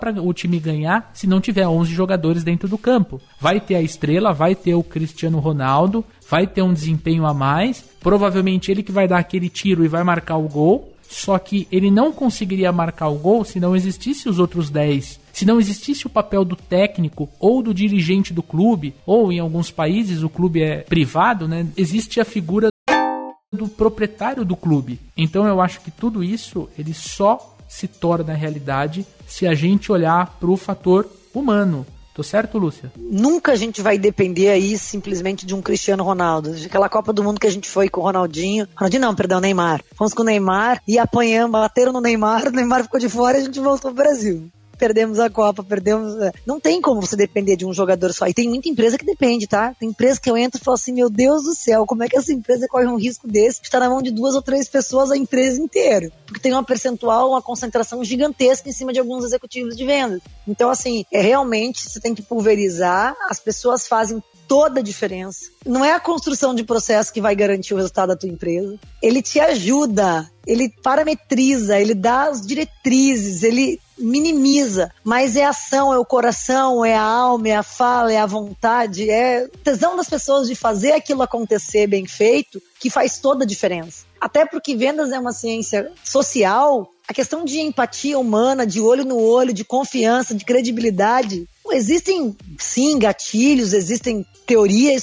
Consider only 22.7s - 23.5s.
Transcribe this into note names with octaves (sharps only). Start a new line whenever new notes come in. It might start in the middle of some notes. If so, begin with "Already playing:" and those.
C4 D#4 G4 A5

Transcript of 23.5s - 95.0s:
do proprietário do clube. Então eu acho que tudo isso ele só se torna realidade se a gente olhar para o fator humano. Tô certo, Lúcia? Nunca a gente vai depender aí simplesmente de um Cristiano Ronaldo. Aquela Copa do Mundo que a gente foi com o Ronaldinho. Ronaldinho não, perdão, Neymar. Fomos com o Neymar e apanhamos, bateram no Neymar, o Neymar ficou de fora e a gente voltou pro Brasil perdemos a Copa, perdemos. É, não tem como você depender de um jogador só. E tem muita empresa que depende, tá? Tem empresa que eu entro e falo assim: meu Deus do céu, como é que essa empresa corre um risco desse de estar na mão de duas ou três pessoas a empresa inteira? Porque tem uma percentual, uma concentração gigantesca em cima de alguns executivos de vendas. Então, assim, é realmente você tem que pulverizar, as pessoas fazem toda a diferença. Não é a construção de processo que vai garantir o resultado da tua empresa. Ele te ajuda, ele parametriza, ele dá as diretrizes, ele minimiza, mas é ação, é o coração, é a alma, é a fala, é a vontade, é tesão das pessoas de fazer aquilo acontecer bem feito que faz toda a diferença. Até porque vendas é uma ciência social, a questão de empatia humana, de olho no olho, de confiança, de credibilidade, existem sim gatilhos, existem teorias